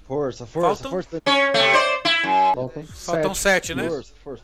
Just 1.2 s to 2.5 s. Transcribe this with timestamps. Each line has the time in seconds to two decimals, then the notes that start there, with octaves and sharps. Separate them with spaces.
1.26 C#4 C#5
1.54 C3 A3
1.73 C5 D5
2.05 E4
2.23 F#2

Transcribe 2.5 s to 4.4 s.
Faltam, faltam sete, sete, né? Força, força.